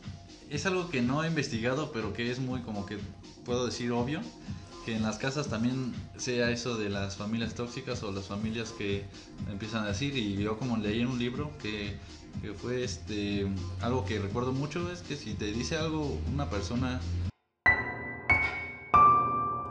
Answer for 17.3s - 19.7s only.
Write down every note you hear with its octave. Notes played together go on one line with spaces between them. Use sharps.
B6
C#7
D6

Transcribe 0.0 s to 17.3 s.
es algo que no he investigado, pero que es muy como que puedo decir obvio, que en las casas también sea eso de las familias tóxicas o las familias que empiezan a decir, y yo como leí en un libro que, que fue este, algo que recuerdo mucho, es que si te dice algo una persona